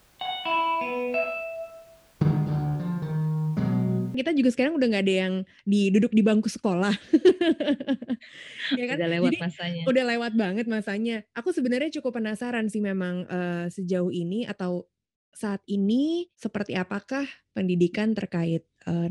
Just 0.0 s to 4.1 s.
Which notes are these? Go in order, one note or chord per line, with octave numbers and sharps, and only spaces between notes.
F#5
E4
B3
E5
D3 D#3 G#3
D2 D3
F3
D#3
B2 F#3 G#3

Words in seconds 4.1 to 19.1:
kita juga sekarang udah nggak ada yang di duduk di bangku sekolah, ya kan? Udah lewat Jadi, masanya. Udah lewat banget masanya. Aku sebenarnya cukup penasaran sih memang uh, sejauh ini atau saat ini seperti apakah pendidikan terkait uh,